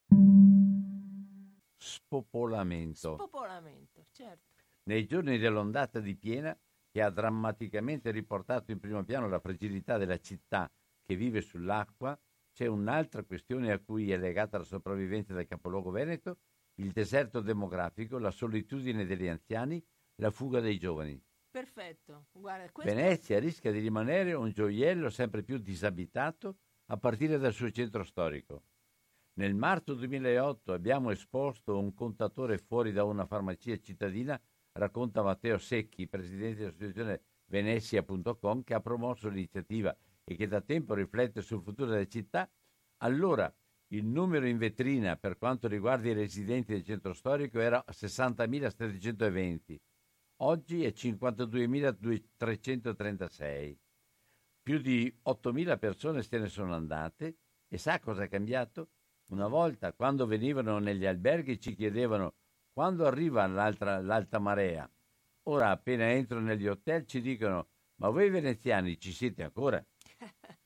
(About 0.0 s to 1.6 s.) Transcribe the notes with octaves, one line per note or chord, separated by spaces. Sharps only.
G3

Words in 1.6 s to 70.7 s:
spopolamento. Spopolamento, certo. Nei giorni dell'ondata di piena che ha drammaticamente riportato in primo piano la fragilità della città che vive sull'acqua, c'è un'altra questione a cui è legata la sopravvivenza del capoluogo veneto, il deserto demografico, la solitudine degli anziani, la fuga dei giovani. Perfetto. Guarda, questo... Venezia rischia di rimanere un gioiello sempre più disabitato a partire dal suo centro storico. Nel marzo 2008 abbiamo esposto un contatore fuori da una farmacia cittadina, racconta Matteo Secchi, presidente dell'associazione Venezia.com, che ha promosso l'iniziativa e che da tempo riflette sul futuro della città. Allora il numero in vetrina per quanto riguarda i residenti del centro storico era 60.720, oggi è 52.336. Più di 8.000 persone se ne sono andate e sa cosa è cambiato? Una volta, quando venivano negli alberghi, ci chiedevano quando arriva l'altra, l'alta marea. Ora, appena entrano negli hotel, ci dicono: Ma voi veneziani ci siete ancora?